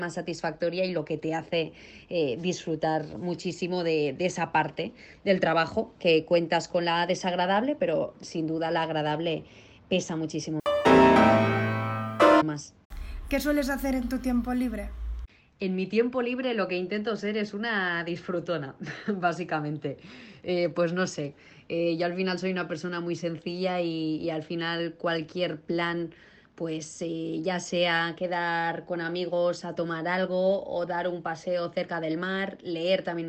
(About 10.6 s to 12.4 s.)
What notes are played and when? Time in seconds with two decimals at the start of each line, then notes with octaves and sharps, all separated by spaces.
10.66 D5
10.85 D#2 E3 G3 C4 A4 A#5
11.16 A2 E5 G5
12.20 D#4 F4 B4 C5 D5 E5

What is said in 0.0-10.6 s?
más satisfactoria y lo que te hace eh, disfrutar muchísimo de, de, esa parte del trabajo, que cuentas con la desagradable, pero sin duda la agradable pesa muchísimo